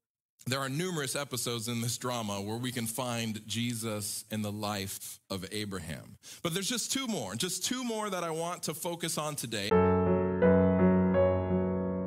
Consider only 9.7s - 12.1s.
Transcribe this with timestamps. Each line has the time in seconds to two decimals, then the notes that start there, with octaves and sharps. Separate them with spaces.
9.71 F#2 A4
10.06 F#3
10.42 F#2 B4
10.79 F#3
11.14 F#2 C#5
11.50 F#3